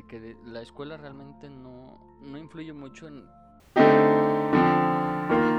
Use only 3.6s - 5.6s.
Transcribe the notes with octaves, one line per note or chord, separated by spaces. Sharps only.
D3 A3 C4 D#4 G4
D3 F3 C4
D#3 A#3 F4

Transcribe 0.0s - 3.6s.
que la escuela realmente no, no influye mucho en